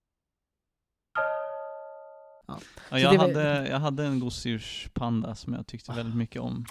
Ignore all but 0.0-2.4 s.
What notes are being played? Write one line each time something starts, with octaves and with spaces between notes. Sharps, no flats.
C#5 D#5 A5 D#6 F6